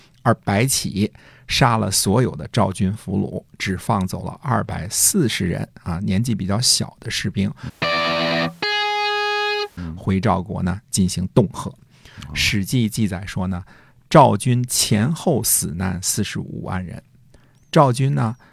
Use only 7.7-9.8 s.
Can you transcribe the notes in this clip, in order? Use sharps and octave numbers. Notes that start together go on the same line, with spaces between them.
E2 D5
G#4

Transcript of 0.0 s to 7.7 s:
而白起杀了所有的赵军俘虏，只放走了二百四十人啊，年纪比较小的士兵，